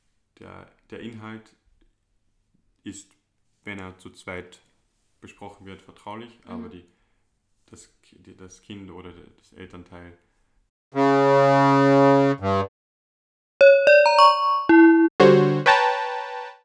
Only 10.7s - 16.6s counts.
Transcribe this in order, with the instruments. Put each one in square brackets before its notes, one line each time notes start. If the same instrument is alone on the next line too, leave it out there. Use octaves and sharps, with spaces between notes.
[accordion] C#3
G2
[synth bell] C#5
D5
A#5
C#6
E4
[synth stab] D3 G3 F#4 C5 C#5
B4 C#5 G5 A5 A#5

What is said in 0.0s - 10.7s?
der, der Inhalt ist, wenn er zu zweit besprochen wird, vertraulich, Mhm. aber die, das, die, das Kind oder das Elternteil